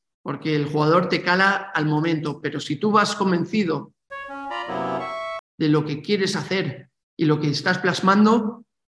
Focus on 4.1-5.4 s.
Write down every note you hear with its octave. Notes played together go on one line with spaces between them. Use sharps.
C#5
C#4
F4 D5 A#5 B5
F#2 C3 F#3 A#3 B3 E4
E5 C#6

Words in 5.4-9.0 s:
de lo que quieres hacer y lo que estás plasmando,